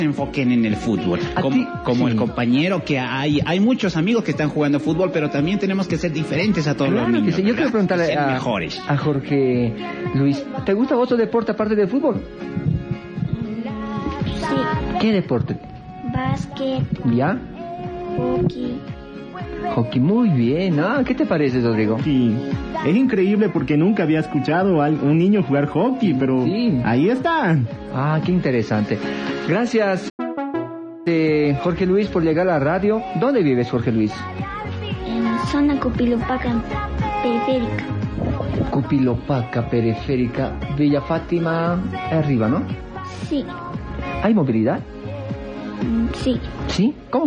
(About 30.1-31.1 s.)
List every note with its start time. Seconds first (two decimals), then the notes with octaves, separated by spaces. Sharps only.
30.19 B3 E4
30.37 C#4
30.54 B2 E4